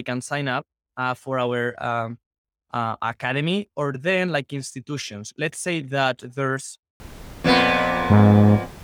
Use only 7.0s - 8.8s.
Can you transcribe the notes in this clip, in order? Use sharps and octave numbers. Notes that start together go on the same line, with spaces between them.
F2 A#2 B3
G#2